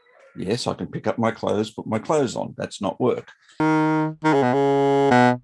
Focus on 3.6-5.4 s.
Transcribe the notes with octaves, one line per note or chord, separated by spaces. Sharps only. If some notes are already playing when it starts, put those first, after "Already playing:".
Already playing: D#3
D#3
C#3
B2
C#3
B2